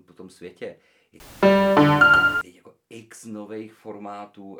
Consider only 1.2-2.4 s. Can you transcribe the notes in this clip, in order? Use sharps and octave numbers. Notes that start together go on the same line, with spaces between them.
G3
D3
F6
F6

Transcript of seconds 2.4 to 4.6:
teď jako x nových formátů